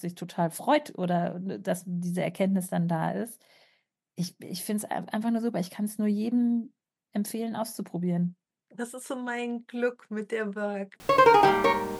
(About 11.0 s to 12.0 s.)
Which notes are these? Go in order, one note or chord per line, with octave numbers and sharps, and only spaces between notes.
C#5
C5
A#4
G#4
G#2 G3 A#3 G4
A#4 C#5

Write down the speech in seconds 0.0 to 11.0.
sich total freut oder dass diese Erkenntnis dann da ist. Ich, ich finde es einfach nur super. Ich kann es nur jedem empfehlen, auszuprobieren. Das ist so mein Glück mit der Work.